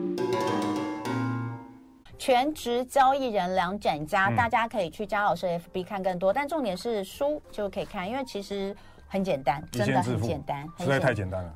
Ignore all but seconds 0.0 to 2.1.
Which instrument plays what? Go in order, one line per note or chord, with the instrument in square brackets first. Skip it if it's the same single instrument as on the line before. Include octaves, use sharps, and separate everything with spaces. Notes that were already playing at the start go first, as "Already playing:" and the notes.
Already playing: [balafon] F#3 A#3 D4 F4 G#4
[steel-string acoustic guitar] B2
A2
G2
[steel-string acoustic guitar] G#2 [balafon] A#3 D#4 G4 A#4
[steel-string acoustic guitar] G#2
A2
[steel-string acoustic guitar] A#2 [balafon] C4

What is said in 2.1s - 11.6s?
全职交易人梁展佳，大家可以去加老师的 FB 看更多。但重点是书就可以看，因为其实。很简单，真的很简单，实在太简单了。